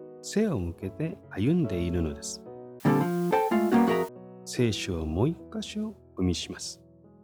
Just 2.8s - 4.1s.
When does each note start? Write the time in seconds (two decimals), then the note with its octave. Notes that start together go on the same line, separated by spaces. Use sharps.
2.85 A#2 D3 G3 C4 A4
3.01 F3
3.32 A4 C5 G5 A5
3.51 G#3 A3 F4
3.72 G3 A#3 B3 C#4 F#4
3.87 F2 F#4 G#4 A#4 E5 A#5